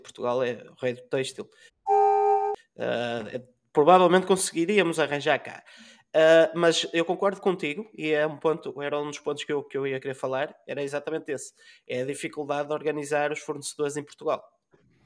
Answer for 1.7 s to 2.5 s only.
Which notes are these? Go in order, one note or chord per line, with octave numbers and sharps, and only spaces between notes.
G#4 G5 A5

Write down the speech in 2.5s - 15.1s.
É- provavelmente conseguiríamos arranjar cá. Mas eu concordo contigo e é um ponto, era um dos pontos que eu, que eu ia querer falar, era exatamente esse. É a dificuldade de organizar os fornecedores em Portugal.